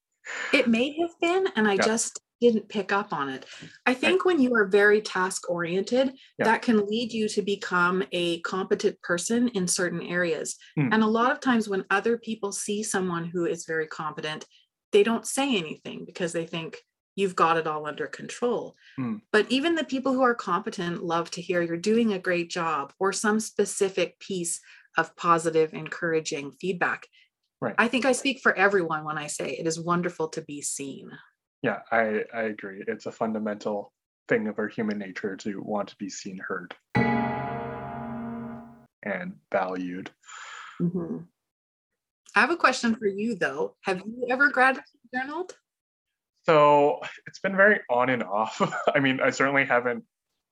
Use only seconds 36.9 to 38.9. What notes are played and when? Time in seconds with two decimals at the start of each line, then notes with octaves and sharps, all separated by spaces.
36.95 F1 C#2 A#3 G#5 B6 C#7